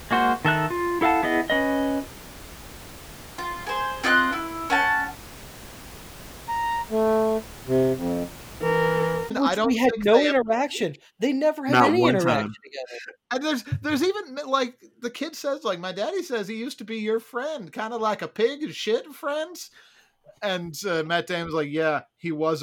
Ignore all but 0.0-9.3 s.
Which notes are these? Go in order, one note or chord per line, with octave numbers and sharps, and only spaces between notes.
G#3 A#3 F#4 C5
D#3 A4 E5 F#6
F4
E4 A4 F5 F#5 A5
B3 E4 G#4 D#5
C#4 B4 D#5
F4
G#4 C5
C4 F4 D#5 F#6
E4
C#4 F#5 A5
A#5
A3
C3
F2
E3 A#4